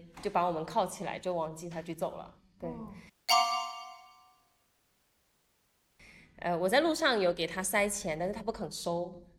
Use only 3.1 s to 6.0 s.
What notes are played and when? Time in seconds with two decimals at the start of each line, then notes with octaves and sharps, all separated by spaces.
3.29 F5 F#5 A#5 C6 D6